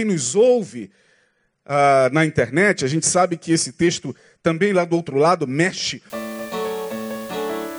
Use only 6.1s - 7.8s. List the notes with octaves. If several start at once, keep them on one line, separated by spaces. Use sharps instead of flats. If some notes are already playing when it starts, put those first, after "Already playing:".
A2 D5
D5
F#3 A3 C#4
C#5
A2 C#5
C#5
F#3 A3 C#4 D4
E4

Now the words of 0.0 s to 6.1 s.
nos ouve ah, na internet, a gente sabe que esse texto também lá do outro lado mexe